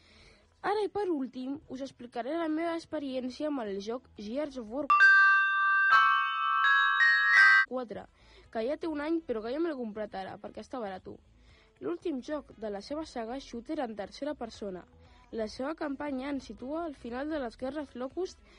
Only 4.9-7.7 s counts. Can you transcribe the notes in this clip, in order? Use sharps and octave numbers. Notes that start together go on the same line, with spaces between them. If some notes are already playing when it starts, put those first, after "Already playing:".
Already playing: D6
G6
C#6 E6 G6
G#6
A#6
B6
D#6 G6 A#6